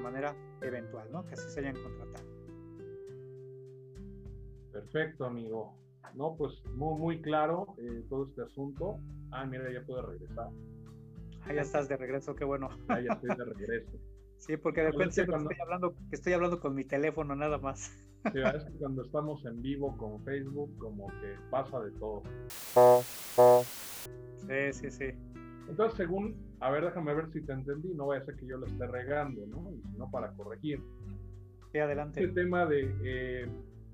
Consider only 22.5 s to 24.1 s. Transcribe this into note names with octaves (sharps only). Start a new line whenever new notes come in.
B2
B2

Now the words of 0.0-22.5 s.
manera eventual, ¿no? Que así se hayan contratado. Perfecto, amigo. No, pues muy, muy claro eh, todo este asunto. Ah, mira, ya puede regresar. Ah, ya estás de regreso, qué bueno. Ah, ya estoy de regreso. sí, porque de repente estoy hablando, que estoy hablando con mi teléfono nada más. sí, es que cuando estamos en vivo con Facebook, como que pasa de todo.